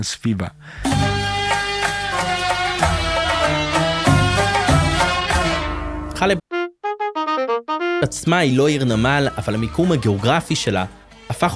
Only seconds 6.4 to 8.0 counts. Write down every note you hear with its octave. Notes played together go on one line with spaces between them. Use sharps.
F4
G#4
G#4
D#4
D#4
C4
A#3
D#4
F4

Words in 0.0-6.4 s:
הסביבה. חלב